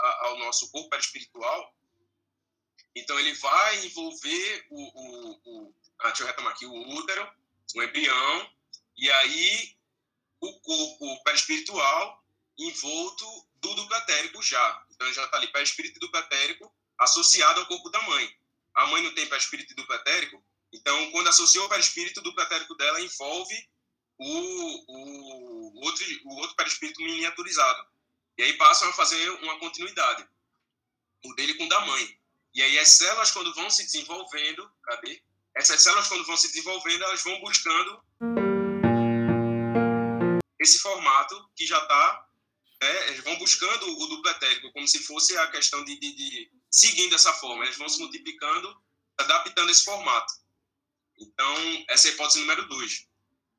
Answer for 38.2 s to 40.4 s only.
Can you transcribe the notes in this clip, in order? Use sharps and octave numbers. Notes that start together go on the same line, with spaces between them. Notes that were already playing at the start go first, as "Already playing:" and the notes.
Already playing: A#3
G3
A#2
A#2
A#3
F3